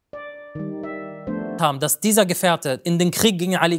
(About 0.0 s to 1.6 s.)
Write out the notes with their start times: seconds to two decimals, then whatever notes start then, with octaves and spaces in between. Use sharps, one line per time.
0.13 D5
0.55 D#3 G3
0.83 E5
1.27 F3 A3 B3 D4 C5